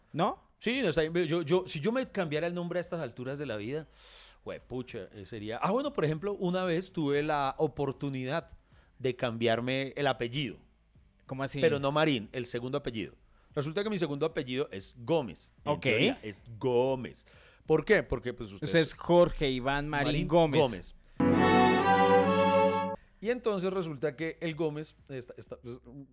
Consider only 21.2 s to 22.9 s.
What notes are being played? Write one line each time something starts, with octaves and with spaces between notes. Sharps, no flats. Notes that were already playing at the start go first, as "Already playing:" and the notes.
Already playing: G1 F#2 C#3 E3 B3
F#4 A4
G2 F#3 C#4 G4 B4
A4 C#5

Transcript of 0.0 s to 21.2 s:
¿no? Sí, no, está bien. Yo, yo, si yo me cambiara el nombre a estas alturas de la vida, pucha, sería... Ah, bueno, por ejemplo, una vez tuve la oportunidad de cambiarme el apellido, ¿Cómo así? pero no Marín, el segundo apellido. Resulta que mi segundo apellido es Gómez. Ok. es Gómez. ¿Por qué? Porque pues usted, Usted es Jorge Iván Marín, Gómez.